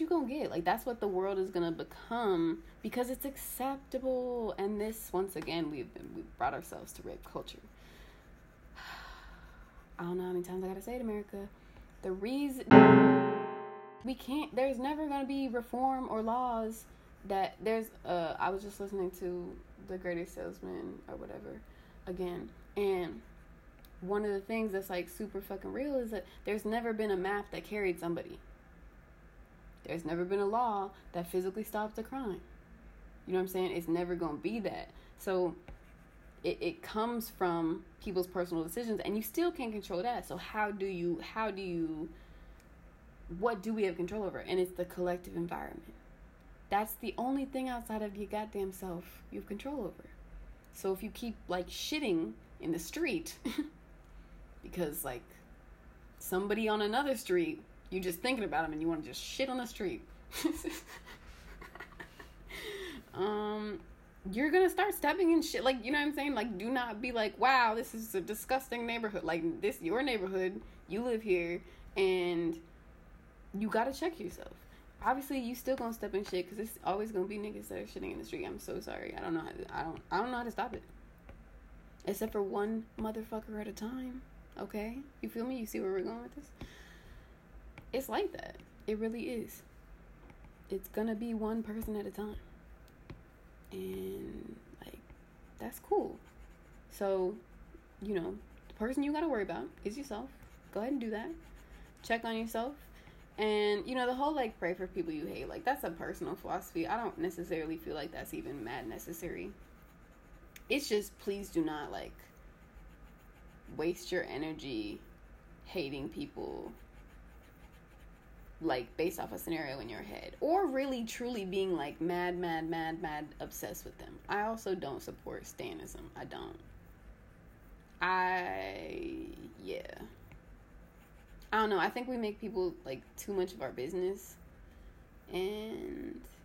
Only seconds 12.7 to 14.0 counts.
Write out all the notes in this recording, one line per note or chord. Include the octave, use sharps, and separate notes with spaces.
C3 F#3 G#3 A3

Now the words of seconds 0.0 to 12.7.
you gonna get. Like that's what the world is gonna become because it's acceptable. And this once again we've been we've brought ourselves to rape culture. I don't know how many times i gotta say it america the reason